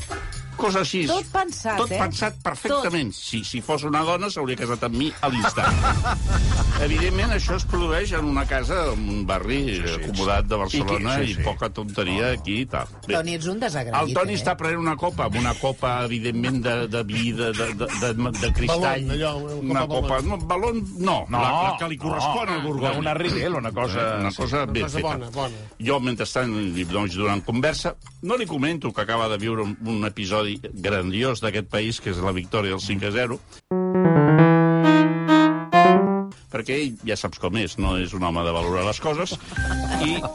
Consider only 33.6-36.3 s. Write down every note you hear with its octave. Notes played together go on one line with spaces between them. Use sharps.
F#3
F#3
E3
D3
D#3
E3
D#4
D#4
F3 F4
F#3
G3
G3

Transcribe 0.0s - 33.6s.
Cosa així. Tot pensat, Tot eh? pensat perfectament. Si, si fos una dona, s'hauria casat amb mi a l'instant. Evidentment, això es produeix en una casa, en un barri sí, sí, acomodat de Barcelona, I i, sí, sí. poca tonteria aquí i tal. Bé, Toni, ets un desagraït, el Toni eh? està prenent una copa, amb una copa, evidentment, de, de vi, de, de, de, de, de cristall. Balón, allò, una una copa. No, balon, no, No, la, la que li correspon al Borgonya. Una Riedel, una cosa... Una cosa ben cosa feta. bona, bona. Jo, mentrestant, li doncs, durant conversa, no li comento que acaba de viure un, un episodi grandiós d'aquest país, que és la victòria del 5 a 0,